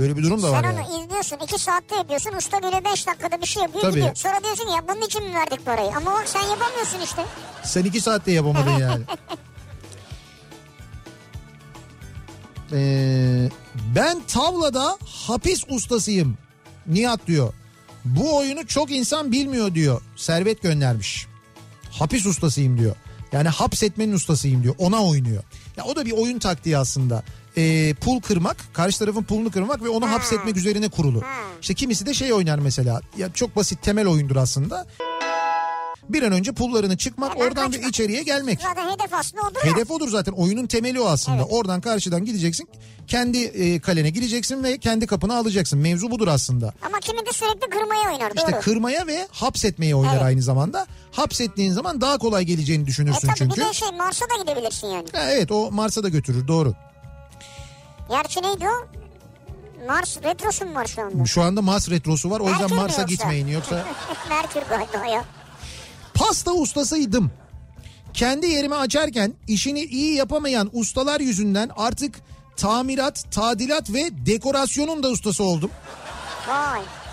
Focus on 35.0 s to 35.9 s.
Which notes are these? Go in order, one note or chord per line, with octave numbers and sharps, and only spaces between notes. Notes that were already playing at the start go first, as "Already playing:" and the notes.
Already playing: E4 B4
E5 G#5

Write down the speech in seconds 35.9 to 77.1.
Bir an önce pullarını çıkmak, oradan ve kaçmak. içeriye gelmek. Zaten hedef aslında odur. Hedef odur zaten. Oyunun temeli o aslında. Oradan karşıdan gideceksin. Kendi e, kalene gireceksin ve kendi kapını alacaksın. Mevzu budur aslında. Ama kimi de sürekli kırmaya oynar İşte doğru. kırmaya ve hapsetmeye oynar Evet. aynı zamanda. Hapsettiğin zaman daha kolay geleceğini e düşünürsün tabii çünkü. bir de şey Mars'a da gidebilirsin yani. Ha, evet o Mars'a da götürür doğru. Gerçi neydi o? Mars retrosu mu var şu anda? Şu anda Mars retrosu var o yüzden Merkür Mars'a yoksa? gitmeyin yoksa. Merkür galiba ya. Pasta ustasıydım. Kendi yerimi açarken işini iyi yapamayan ustalar yüzünden artık tamirat, tadilat ve dekorasyonun da ustası oldum. Vay.